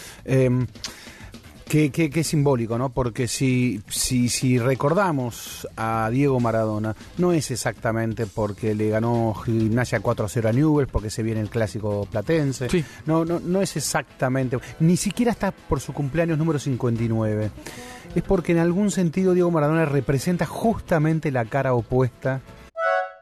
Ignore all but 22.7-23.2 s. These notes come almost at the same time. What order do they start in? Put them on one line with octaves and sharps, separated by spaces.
E5 F#5 C#5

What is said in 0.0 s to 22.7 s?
Eh, Qué, qué- qué simbólico, ¿no? Porque si, si, si recordamos a Diego Maradona, no es exactamente porque le ganó Gimnasia 4-0 a Newell's, porque se viene el clásico platense. Sí. No, no, no es exactamente. Ni siquiera está por su cumpleaños número 59. Es porque en algún sentido Diego Maradona representa justamente la cara opuesta.